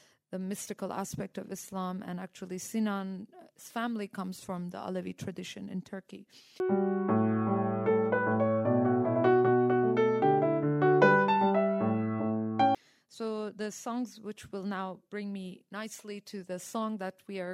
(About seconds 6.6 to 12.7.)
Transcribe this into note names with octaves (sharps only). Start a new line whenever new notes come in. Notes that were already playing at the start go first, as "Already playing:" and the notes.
Already playing: F#4
G3
A2
G3
A2 A4
B4
A2
C#5
B2 D5
F#4
B2 E4
E4
F#4
B2 F#4
F#4
A3
A4
D3 G4
E4
D3
F#4
G3 B4
A5
G3
E5
A2
A2
C#4 G5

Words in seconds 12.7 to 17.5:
So the songs which will now bring me nicely to the song that we are